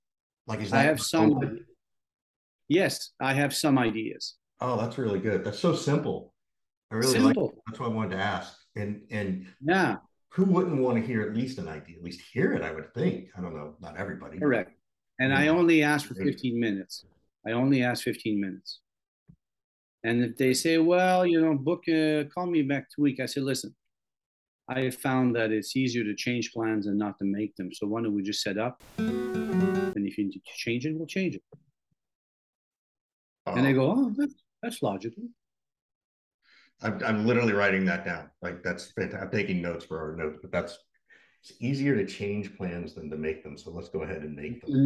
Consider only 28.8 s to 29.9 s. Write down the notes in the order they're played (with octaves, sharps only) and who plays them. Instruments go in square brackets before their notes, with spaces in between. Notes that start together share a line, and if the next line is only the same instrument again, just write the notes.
[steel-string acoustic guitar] A3
[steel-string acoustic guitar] B3 [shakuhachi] F#4
[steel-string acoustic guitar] A3
[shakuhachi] G4
[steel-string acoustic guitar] F#3 [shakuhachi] F#4
[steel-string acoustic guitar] G3
G3